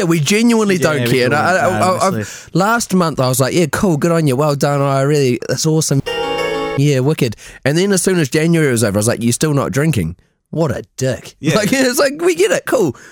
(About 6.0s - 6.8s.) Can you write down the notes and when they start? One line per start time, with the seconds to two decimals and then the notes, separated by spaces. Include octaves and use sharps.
6.06 E3 G4 A#4
6.23 C#4
6.38 E3 A4 C#5
6.54 C#4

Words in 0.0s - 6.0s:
care. We genuinely Yeah, don't care. Don't, I, I, I, I, last month, I was like, "Yeah, cool, good on you, well done. I really, that's awesome.